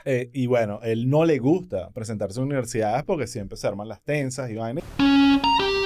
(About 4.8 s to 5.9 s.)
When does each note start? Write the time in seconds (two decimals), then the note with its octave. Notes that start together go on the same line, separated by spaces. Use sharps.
5.00 C#4
5.44 A#5
5.60 G4